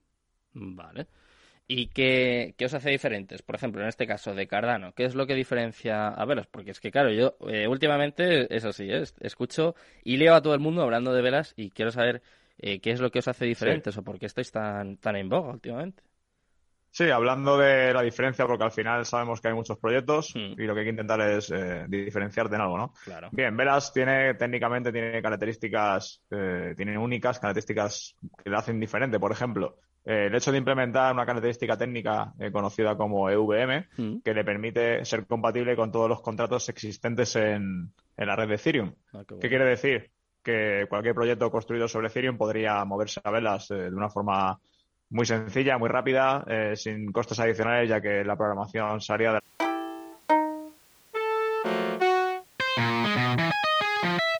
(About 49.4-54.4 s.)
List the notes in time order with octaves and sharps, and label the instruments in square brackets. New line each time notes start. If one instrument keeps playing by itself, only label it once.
[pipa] E4 G4 A4
D#4
[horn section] A4
F3 F#3 A3 A#3
F#4
[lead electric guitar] C5
A#2
G#3
B2
E3
G#5
D#5
G#4
F3
E5